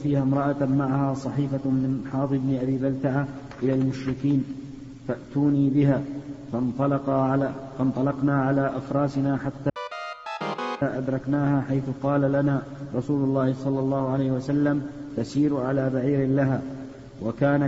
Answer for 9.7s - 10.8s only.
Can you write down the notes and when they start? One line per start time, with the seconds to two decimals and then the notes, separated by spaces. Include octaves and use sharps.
9.76 B4 D5
9.91 D#5 F5
10.26 E5 G#5 A5
10.41 D#3 G3 G#3 F4 C5
10.58 B3 F#4 G#4 C5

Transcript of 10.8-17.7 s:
أدركناها حيث قال لنا رسول الله صلى الله عليه وسلم تسير على بعير لها. وكان